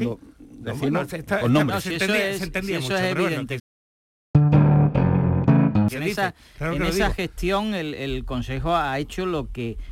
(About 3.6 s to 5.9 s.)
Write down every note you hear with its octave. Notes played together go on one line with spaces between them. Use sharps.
D3
D1 D2 D3 G3
F1 F#2
C#3 E3 A3
G#2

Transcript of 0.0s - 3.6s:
cuando No, decimos está- con nombres. no, se Si eso entendía- es, se entendía si eso mucho, es bueno, que en